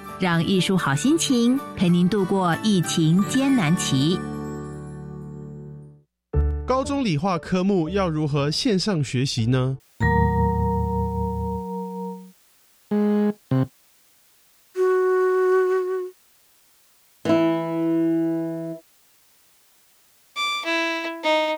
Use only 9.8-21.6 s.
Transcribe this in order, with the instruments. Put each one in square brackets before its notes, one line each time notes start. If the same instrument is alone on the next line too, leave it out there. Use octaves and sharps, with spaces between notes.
[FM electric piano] D#2 A2 [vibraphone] F#3 A#4 A#5
[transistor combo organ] G#3
C3
[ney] F#4
[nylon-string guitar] E3 E4
[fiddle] D6
E4
D#4